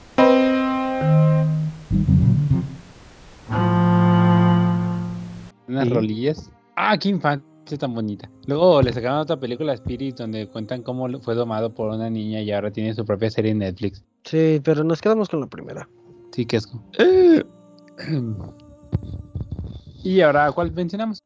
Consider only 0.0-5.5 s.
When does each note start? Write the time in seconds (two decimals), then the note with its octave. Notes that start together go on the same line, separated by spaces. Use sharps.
0.18 C4 B4 D#5 B5
1.01 D#3
1.91 G#1 D#3 G3
2.07 F2 C#3 F#3 C4
2.18 A#2 C#3 F#3
2.33 D3
2.51 C3 F3
3.47 A2 F3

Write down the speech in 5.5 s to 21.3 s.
Unas Sí. rolillas. Ah, qué infancia tan bonita. Luego le sacaron otra película Spirit donde cuentan cómo fue domado por una niña y ahora tiene su propia serie en Netflix. Sí, pero nos quedamos con la primera. Sí, qué asco. y ahora, ¿cuál mencionamos?